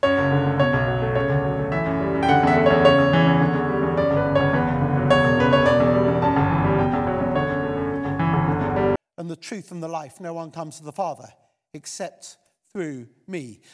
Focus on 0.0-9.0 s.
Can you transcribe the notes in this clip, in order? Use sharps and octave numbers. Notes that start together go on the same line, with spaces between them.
F#2 C#5
F#1
D3
A3
B2 C#5
B1
F#3
A3
C#3 C#5
D2
F#3
A3
E3 E5
F#2
G3
F#2
G5
D3 F#5
E2 E5
A3
E2 C#5
C#3 C#5
E2
E3
E2
D3
E2
G3
E2
F#2 D5
G1
B4
C#3
G1 C#5
E2 B4
F#1
D3
F#3
E2 C#5
E1
C#3 B4
E1 C#5
B2 D5
E2
G3
E2
F#2 A5
G1
E3
G3
B2 G5
E2
F#3
E2
D3 C#5
F#2
A3
F#2
F#2
G1
E3
G1
D3
E2
G3